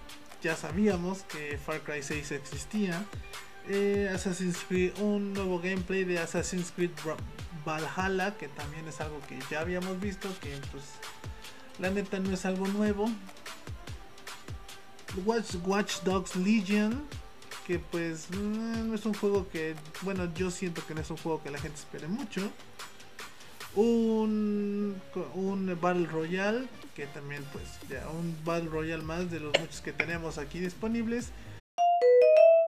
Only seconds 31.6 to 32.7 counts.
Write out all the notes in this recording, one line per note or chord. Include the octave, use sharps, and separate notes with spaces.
F5
B4
D#5
E5